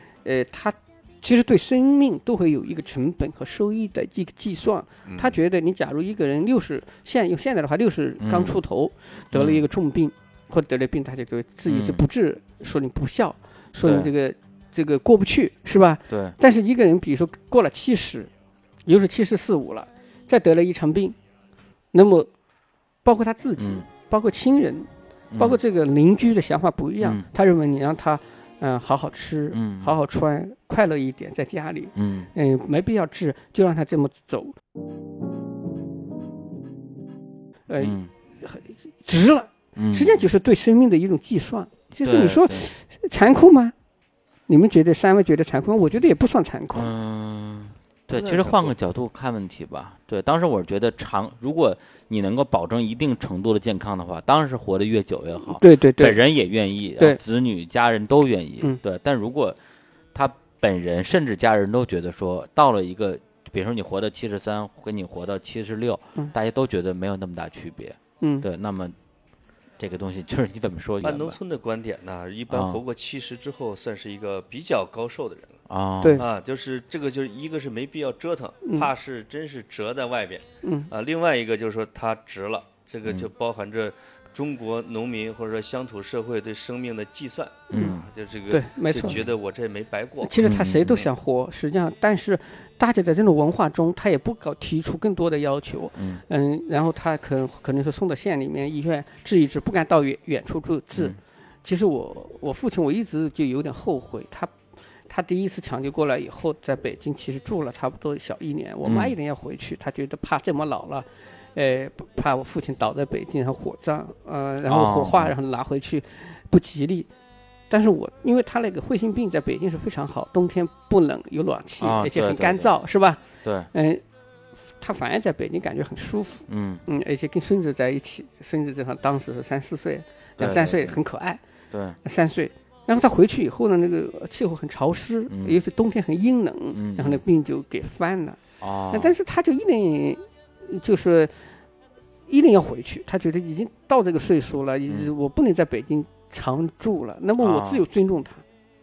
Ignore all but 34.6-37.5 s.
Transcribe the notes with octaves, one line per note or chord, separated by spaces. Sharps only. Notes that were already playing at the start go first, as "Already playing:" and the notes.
G2 E3 G3 A#3
A#2 F3 G#3 C#4 F#4
F#2 C#3 E3 A3
G2 E3 G#3 B3 D#4
C3 E3 A3 C#4
D#3 G3 C4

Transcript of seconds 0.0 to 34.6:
呃，他其实对生命都会有一个成本和收益的一个计算。嗯。他觉得，你假如一个人六十，现用现在的话，六十嗯刚出头，得了一个重病，或者得了病，他就对自己是嗯不治，说你不孝，说你这个这个过不去，是吧？对，但是一个人，比如说过了七十，也就是七十四五了，再得了一场病，那么包括他自己，嗯。包括亲人，包括这个邻居的想法不一样，嗯。他认为你让他嗯、好好吃，嗯好好穿，快乐一点，在家里，嗯嗯、没必要治，就让他这么走，